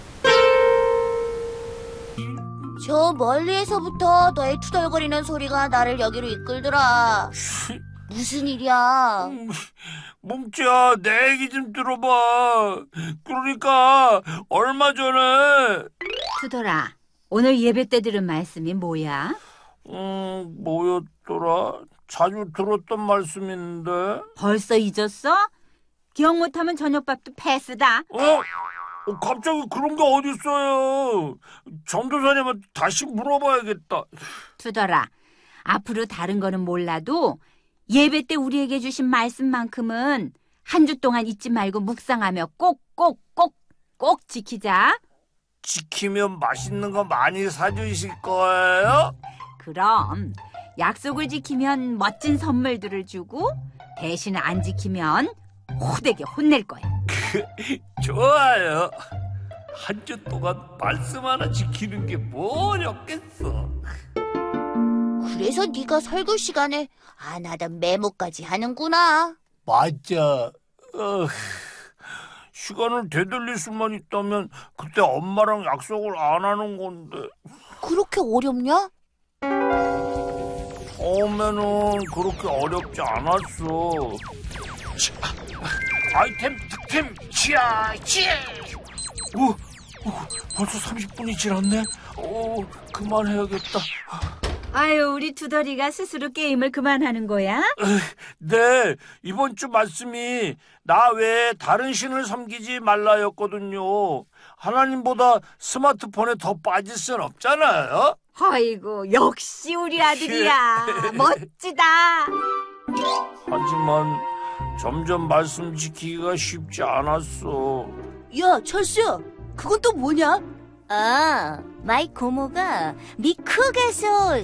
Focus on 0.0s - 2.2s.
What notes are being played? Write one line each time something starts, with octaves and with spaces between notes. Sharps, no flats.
A4 A#4 C5